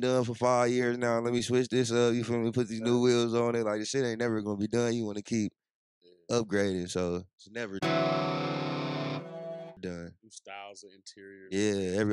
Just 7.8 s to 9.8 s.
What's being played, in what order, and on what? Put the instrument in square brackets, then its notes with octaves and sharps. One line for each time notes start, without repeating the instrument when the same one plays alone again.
[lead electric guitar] D3 C4 [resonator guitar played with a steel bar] E3 F#3